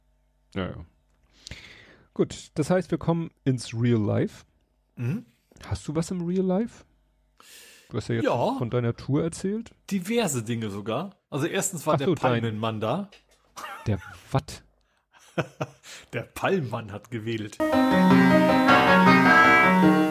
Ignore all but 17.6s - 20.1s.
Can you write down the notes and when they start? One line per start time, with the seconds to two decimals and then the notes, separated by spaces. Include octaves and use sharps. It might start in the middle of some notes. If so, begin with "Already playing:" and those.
Already playing: D#4
17.72 C4
17.91 F#3
18.10 C3
18.30 D#4
18.49 C4
18.67 C2 C#4
18.87 F#3 C#4
19.06 C3 D#4
19.25 C2 E4
19.44 C2
19.63 F#3
19.83 D#3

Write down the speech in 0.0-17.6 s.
Ja, ja. Gut, das heißt, wir kommen ins Real Life. Mhm. Hast du was im Real Life? Du hast ja jetzt ja, von deiner Tour erzählt. Diverse Dinge sogar. Also erstens war Ach der Palmenmann da. Der was? der Palmmann hat gewählt.